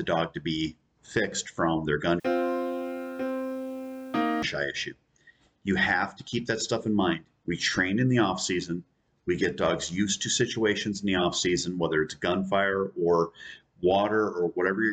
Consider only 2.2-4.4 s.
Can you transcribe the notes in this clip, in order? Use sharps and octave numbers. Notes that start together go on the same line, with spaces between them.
C4 F4
C4
A#3 D#4